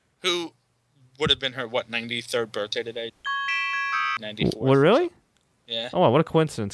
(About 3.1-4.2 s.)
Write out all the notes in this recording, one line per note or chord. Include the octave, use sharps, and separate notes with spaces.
C#6 G#6 G7
B6 D7 E7 G7
G#6
D#6 E6 G6 C#7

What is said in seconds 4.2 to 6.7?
Ninety four. What really? Yeah. Oh, wow, what a coincidence.